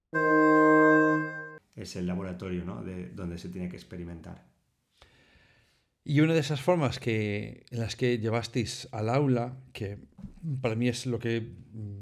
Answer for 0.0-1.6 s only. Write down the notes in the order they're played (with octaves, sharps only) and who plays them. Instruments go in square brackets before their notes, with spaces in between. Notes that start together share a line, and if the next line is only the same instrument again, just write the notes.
[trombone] D#3 [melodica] C5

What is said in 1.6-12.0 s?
es el laboratorio ¿no? de donde se tiene que experimentar. Y una de esas formas que, en las que llevasteis al aula, que para mí es lo que